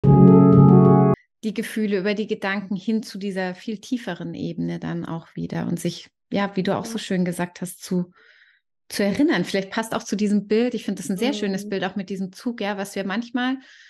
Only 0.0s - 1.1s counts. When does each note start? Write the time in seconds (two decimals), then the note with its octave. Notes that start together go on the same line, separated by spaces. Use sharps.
0.04 C#3 F#3 A3 G#4
0.27 A4
0.52 C#3 F#3 A3 G#4
0.68 F#4
0.85 G#4